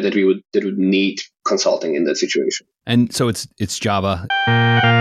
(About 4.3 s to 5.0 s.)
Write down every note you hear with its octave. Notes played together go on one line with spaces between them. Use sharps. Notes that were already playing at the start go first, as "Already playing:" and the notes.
Already playing: G5
A#2
F#5
A#2 F5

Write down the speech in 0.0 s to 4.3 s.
that we would that would need consulting in that situation. And so it's it's Java.